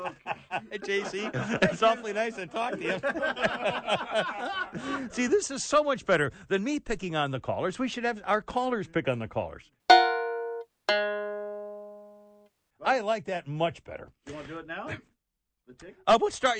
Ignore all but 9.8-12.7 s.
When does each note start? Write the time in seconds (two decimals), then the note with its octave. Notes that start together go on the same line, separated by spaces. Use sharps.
9.90 F4 A#4 F#5
10.89 G#3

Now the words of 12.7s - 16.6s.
I like that much better. You want to do it now? The ticket? Uh, let's start.